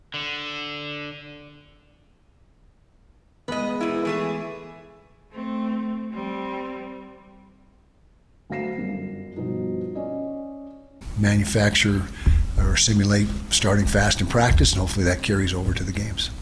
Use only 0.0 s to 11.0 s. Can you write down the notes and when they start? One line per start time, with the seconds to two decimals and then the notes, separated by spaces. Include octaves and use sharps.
0.14 D3
3.48 G#3 B3 B4 D#5
3.80 A#2 E4
4.05 E3 A3 G#4
5.32 A3 C4
6.12 G3 C4
8.50 D2 F#3 F5 A#6 C7 E7
8.78 G1 F#2 G3
9.36 G2 B2 F3 D#4
9.95 C#4 D5 D#5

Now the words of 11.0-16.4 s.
manufacture or simulate starting fast in practice, and hopefully that carries over to the games.